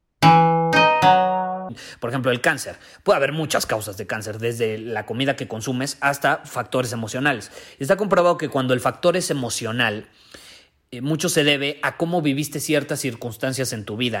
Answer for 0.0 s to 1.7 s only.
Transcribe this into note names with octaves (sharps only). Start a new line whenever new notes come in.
E3
D#4 D#5
F#3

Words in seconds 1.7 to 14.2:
por ejemplo, el cáncer. Puede haber muchas causas de cáncer, desde la comida que consumes hasta factores emocionales. Está comprobado que cuando el factor es emocional, eh, mucho se debe a cómo viviste ciertas circunstancias en tu vida.